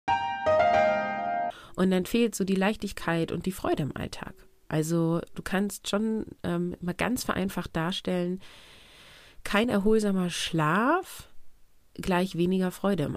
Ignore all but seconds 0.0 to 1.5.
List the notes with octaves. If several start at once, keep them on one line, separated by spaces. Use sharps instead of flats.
G5 A#5
D#5
F5
D#5 G5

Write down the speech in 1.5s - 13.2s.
und dann fehlt so die Leichtigkeit und die Freude im Alltag. Also du kannst schon ähm, mal ganz vereinfacht darstellen, kein erholsamer Schlaf gleich weniger Freude im